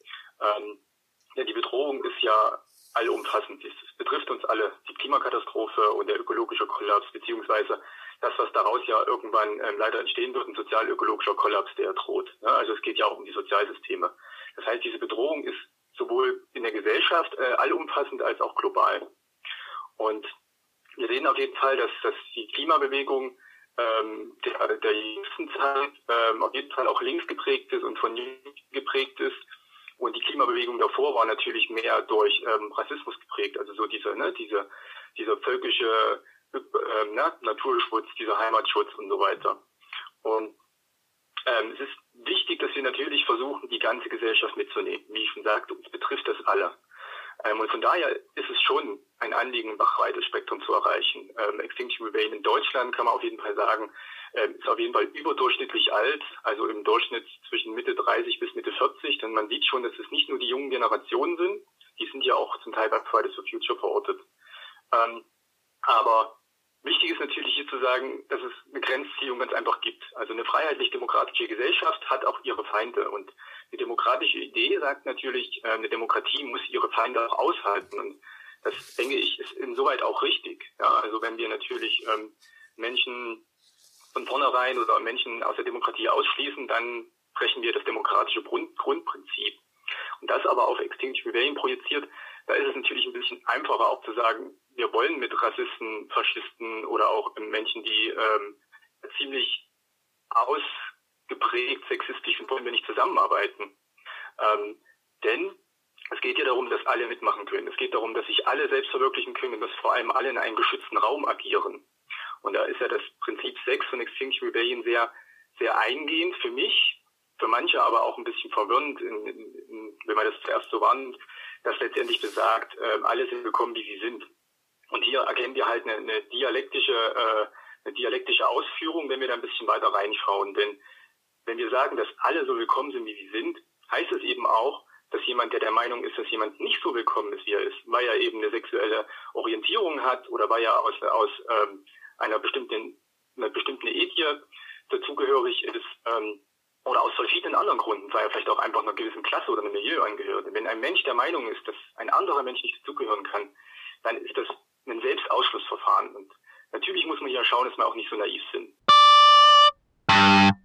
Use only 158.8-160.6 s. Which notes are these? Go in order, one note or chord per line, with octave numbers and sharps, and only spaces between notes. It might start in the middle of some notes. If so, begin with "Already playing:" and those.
D5
G2